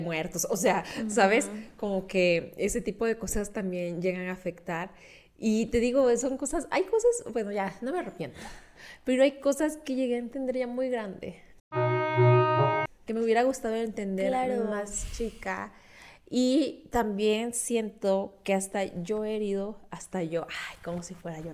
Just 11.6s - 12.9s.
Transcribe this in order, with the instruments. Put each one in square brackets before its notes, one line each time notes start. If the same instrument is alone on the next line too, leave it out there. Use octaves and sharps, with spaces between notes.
[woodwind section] B2 [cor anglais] D#4
[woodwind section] B2
A#2 C#3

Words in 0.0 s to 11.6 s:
muertos. O sea, ¿sabes? Como que ese tipo de cosas también llegan a afectar. Y te digo, son cosas, hay cosas, bueno, ya, no me arrepiento. Pero hay cosas que llegué a entender ya muy grande,